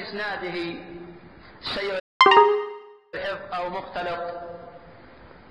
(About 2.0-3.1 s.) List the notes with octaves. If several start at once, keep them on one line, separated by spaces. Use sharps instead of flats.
C6
G4
A#5
G#4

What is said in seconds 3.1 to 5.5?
الحفظ أو مختلط